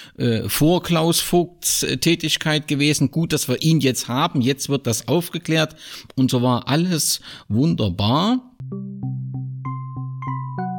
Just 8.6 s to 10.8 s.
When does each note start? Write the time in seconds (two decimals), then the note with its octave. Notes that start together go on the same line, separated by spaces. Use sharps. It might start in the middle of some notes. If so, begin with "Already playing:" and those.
Already playing: C3
8.72 G3
9.03 C3
9.34 C3
9.65 C3 C6
9.97 C3
10.22 C6
10.27 C3 B5
10.58 F#3 F#5